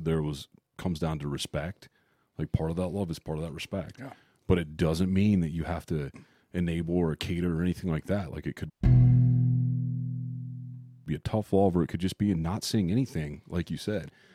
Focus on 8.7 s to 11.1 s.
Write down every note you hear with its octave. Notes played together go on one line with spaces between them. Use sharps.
B2 E3